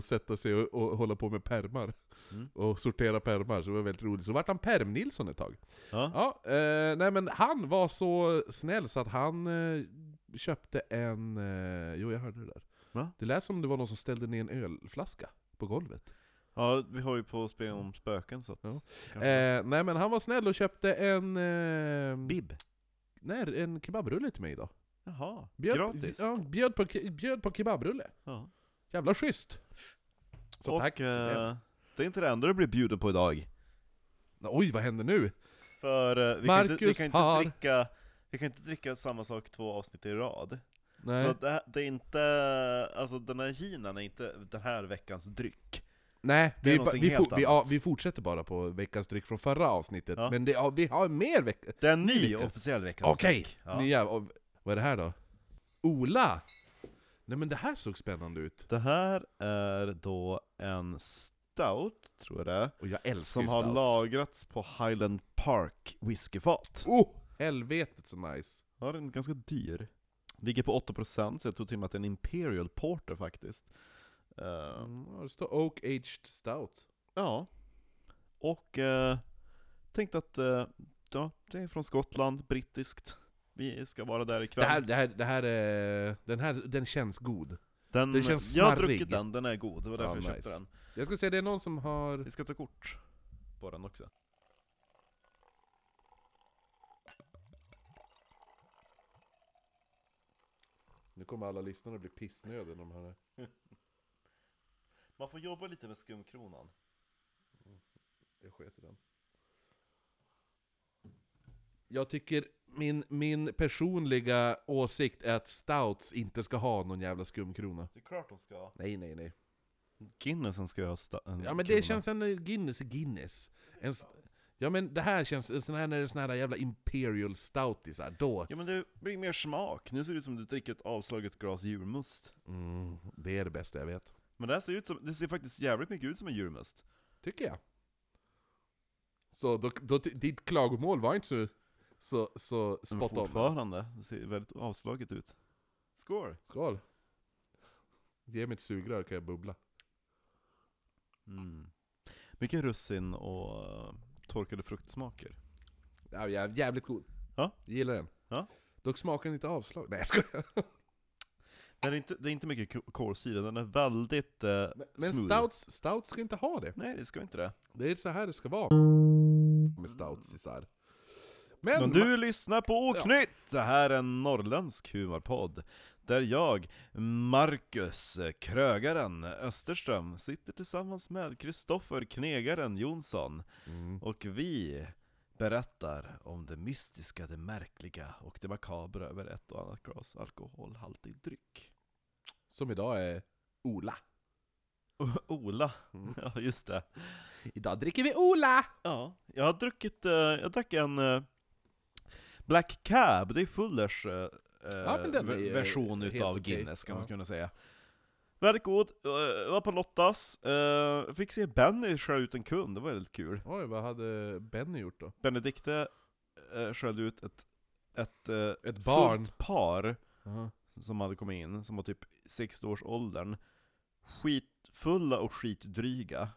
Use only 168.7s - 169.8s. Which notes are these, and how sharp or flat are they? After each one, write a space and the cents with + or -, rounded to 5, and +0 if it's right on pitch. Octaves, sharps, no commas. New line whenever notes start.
D#3 -15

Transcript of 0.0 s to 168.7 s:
sätta sig och, och hålla på med permar. Mm. Och sortera permar, så det var väldigt roligt. Så vart han Perm-Nilsson ett tag. Ja. Ja, eh, nej men han var så snäll så att han eh, köpte en... Eh, jo, jag hörde det där. Va? Det lät som det var någon som ställde ner en ölflaska på golvet. Ja, vi har ju på att spela om spöken så att... Ja. Eh, nej men han var snäll och köpte en... Eh, Bib? nej, en kebabrulle till mig idag. Jaha, Bjöd, gratis? Ja, bjöd på, bjöd på kebabrulle. Ja. Jävla schysst! Så och tack! eh, det är inte det enda du blir bjuden på idag. Oj, vad händer nu? För eh, vi, kan inte, vi, Marcus kan inte har- dricka, vi kan inte dricka samma sak två avsnitt i rad. Nej, Så det, det är inte, alltså den här ginen är inte den här veckans dryck. Nej vi, vi, for, vi, ja, vi fortsätter bara på veckans dryck från förra avsnittet, Ja. men det, ja, vi har mer veck... Det är en ny Vecka. officiell veckans Okej! dryck. Ja. Nya, och, vad är det här då? Ola! Nej men det här såg spännande ut. Det här är då en stout, tror jag det är, Och jag älskar som har stouts. lagrats på Highland Park whiskyfat. Oh! Helvetet så nice! Ja, den är ganska dyr. Ligger på 8% så jag tror till och med att det är en Imperial Porter faktiskt. Eh, Mm, det står Oak Aged Stout. Ja. Och eh, tänkte att eh, ja, det är från Skottland, brittiskt. Vi ska vara där ikväll. Det här, det här, det här, är, den här, den känns god. den, det känns jag har smarrig. druckit den, den är god. Det var därför Ja, jag köpte nice. den. Jag ska säga det är någon som har... Vi ska ta kort på den också. Nu kommer alla lyssnare bli pissnödiga när de hör det. Man får jobba lite med skumkronan. Jag sket i den. Jag tycker min, min personliga åsikt är att stouts inte ska ha någon jävla skumkrona. Det är klart de ska. Nej, nej, nej. Guinnessen ska ju ha sta- en Ja men det krona. känns en Guinness är Guinness. En, ja men det här känns, sån här när det är sån här jävla Imperial Stoutisar, då... Ja men det blir mer smak. Nu ser det ut som du dricker ett avslaget glas julmust. Mm, det är det bästa jag vet. Men det här ser ut som, det ser faktiskt jävligt mycket ut som en julmust. Tycker jag. Så då, då, ditt klagomål var inte så, så, så Men spot on. fortfarande, det ser väldigt avslaget ut. Skål! Skål! Ge mig ett sugrör kan jag bubbla. Mm. Mycket russin och uh, torkade fruktsmaker. Ja, jä- jävligt god. Ja. Jag gillar den. Ja. Dock smakar den inte avslag. Nej jag skojar. Det är inte, det är inte mycket ko- kolsyra, den är väldigt uh, Men, men smooth. stouts, stouts ska inte ha det. Nej, det ska inte det. Det är så här det ska vara